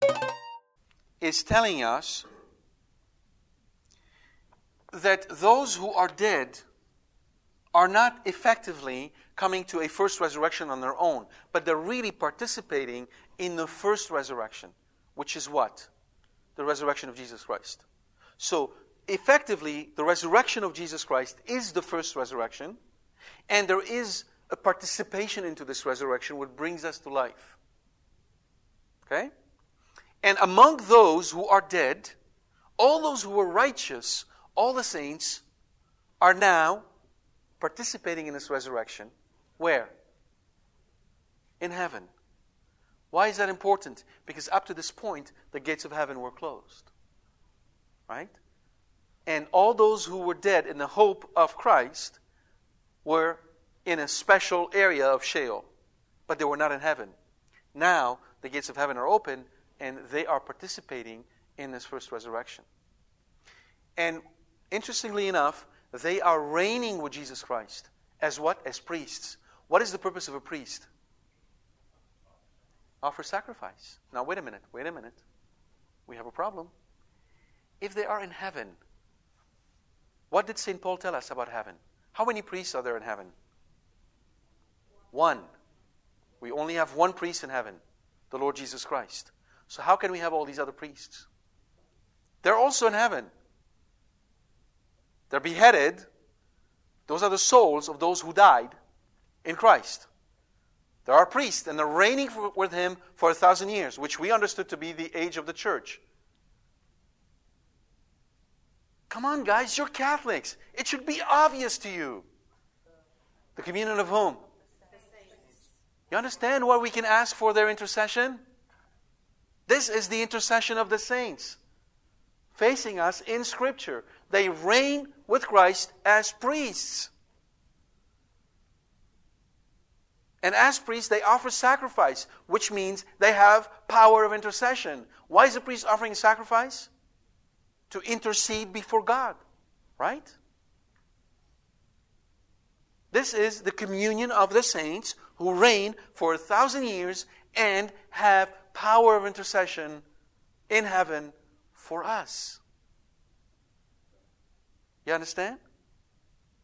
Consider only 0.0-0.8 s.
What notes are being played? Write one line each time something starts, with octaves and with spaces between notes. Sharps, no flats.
C#5
D#5
A5
C5
A#5